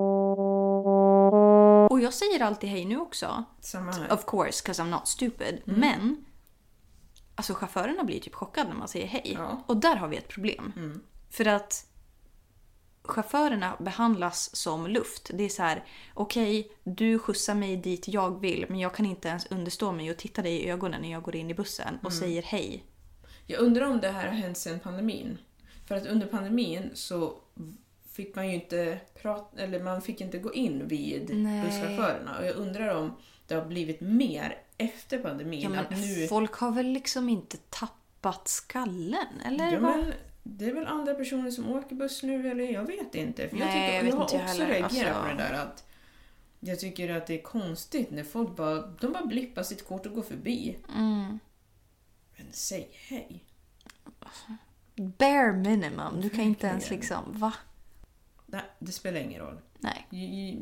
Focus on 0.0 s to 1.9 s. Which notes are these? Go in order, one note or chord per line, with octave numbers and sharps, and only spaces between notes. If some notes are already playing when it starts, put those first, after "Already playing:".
Already playing: G3
G3
G3
G#3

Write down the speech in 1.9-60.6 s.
Och jag säger alltid hej nu också. Samma här. Of course, because I'm not stupid. Mm. Men, alltså chaufförerna blir typ chockade när man säger hej. Ja. Mm. Och där har vi ett problem. För att chaufförerna behandlas som luft. Det är så här, okej, du skjutsar mig dit jag vill, men jag kan inte ens understå mig och titta dig i ögonen när jag går in i bussen och Mm. säger hej. Jag undrar om det här har hänt sedan pandemin. För att under pandemin så fick man ju inte prata, eller man fick inte gå in vid Nej. busschaufförerna. Och jag undrar om det har blivit mer efter pandemin. Ja, nu... Folk har väl liksom inte tappat skallen? Eller Ja, men det är väl andra personer som åker buss nu, eller jag vet inte. För jag, Nej, tycker, jag jag har jag också heller. reagerat Alltså- på det där att jag tycker att det är konstigt när folk bara, de bara blippar sitt kort och går förbi. Mm. Men säg hej. Bare minimum. Du kan inte ens liksom, va? Nej, det spelar ingen roll. Nej.